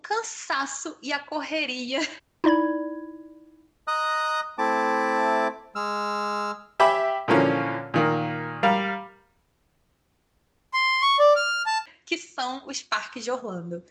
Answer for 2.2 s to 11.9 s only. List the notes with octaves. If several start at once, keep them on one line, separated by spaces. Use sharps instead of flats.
D#4 E4 D5 B5 G#6
D#5 A#5 D#6 F#6
A3 C4 E4 A5 D6
G#3 E6 F6
G4 E5 G5 G#5 B5 D6
A#2 D3 E3 F3 A#3 C#4
A#2 D#3 A#3
G3 A#4 F5
C6
C#6
D5
F6
A5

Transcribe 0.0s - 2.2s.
cansaço e a correria